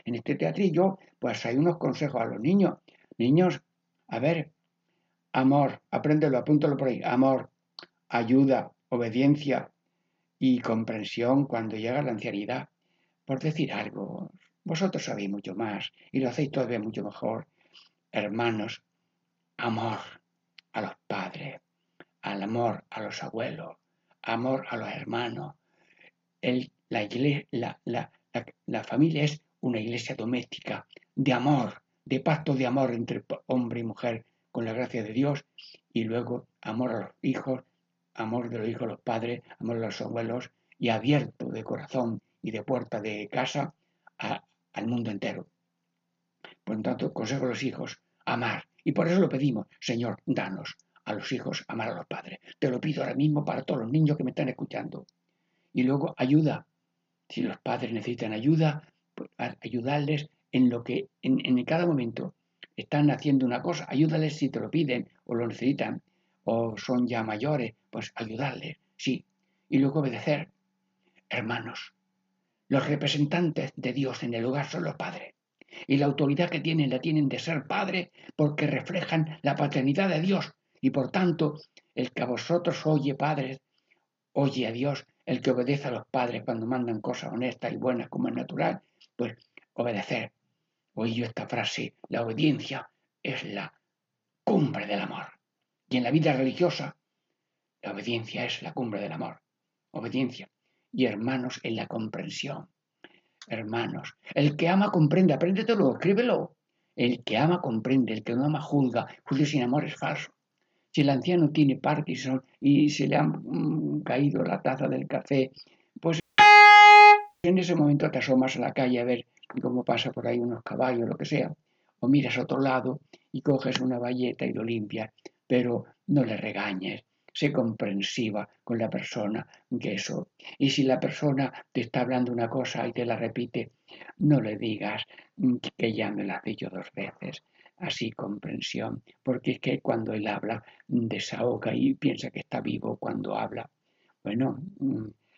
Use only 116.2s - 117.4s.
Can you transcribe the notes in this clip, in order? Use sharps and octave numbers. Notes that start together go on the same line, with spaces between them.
G#4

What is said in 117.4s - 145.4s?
en ese momento te asomas a la calle a ver cómo pasa por ahí unos caballos, lo que sea miras a otro lado y coges una bayeta y lo limpias, pero no le regañes, sé comprensiva con la persona que eso. Y si la persona te está hablando una cosa y te la repite, no le digas que ya me la has dos veces. Así comprensión, porque es que cuando él habla desahoga y piensa que está vivo cuando habla. Bueno, mm,